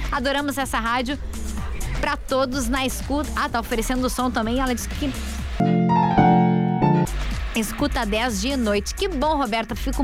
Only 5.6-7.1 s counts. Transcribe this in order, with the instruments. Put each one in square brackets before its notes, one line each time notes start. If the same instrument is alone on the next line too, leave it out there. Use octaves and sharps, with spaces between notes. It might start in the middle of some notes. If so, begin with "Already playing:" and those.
Already playing: [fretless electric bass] C3 F3 A3 D4 [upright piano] F5
[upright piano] A#5
A5
G#5
G5
[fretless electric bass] C3 F3 A3 D4 [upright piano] F#5
[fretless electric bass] D3 F3 G#3 [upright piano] A5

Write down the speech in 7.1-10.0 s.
escuta 10 dia e noite. Que bom, Roberta. Fico